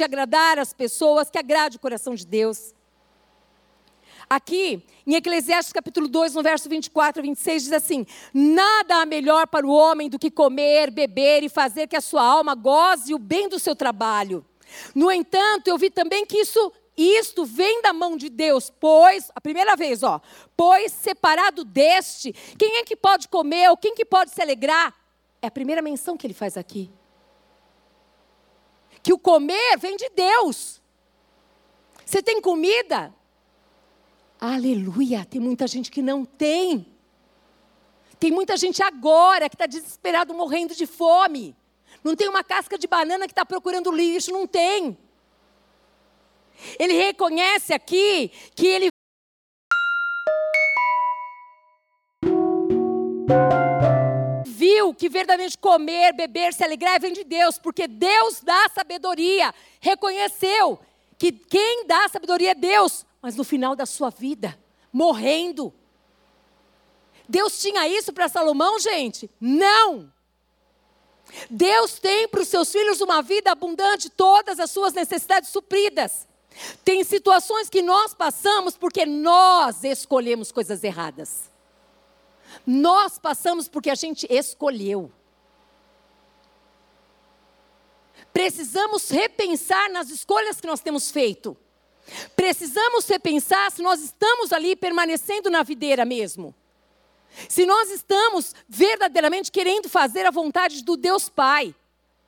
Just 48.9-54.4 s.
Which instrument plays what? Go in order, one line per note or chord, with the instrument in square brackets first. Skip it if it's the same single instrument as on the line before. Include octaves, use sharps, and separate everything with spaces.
[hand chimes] F6
D#5
C#7
B5
[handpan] E4 F#4
A#3 F#4
C#3 D4 C5 F#5
F5
C3 D5 E5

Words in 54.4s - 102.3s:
viu que verdadeiramente comer, beber, se alegrar vem de Deus, porque Deus dá sabedoria. Reconheceu que quem dá sabedoria é Deus, mas no final da sua vida, morrendo. Deus tinha isso para Salomão, gente? Não. Deus tem para os seus filhos uma vida abundante, todas as suas necessidades supridas. Tem situações que nós passamos porque nós escolhemos coisas erradas. Nós passamos porque a gente escolheu. Precisamos repensar nas escolhas que nós temos feito. Precisamos repensar se nós estamos ali permanecendo na videira mesmo. Se nós estamos verdadeiramente querendo fazer a vontade do Deus Pai.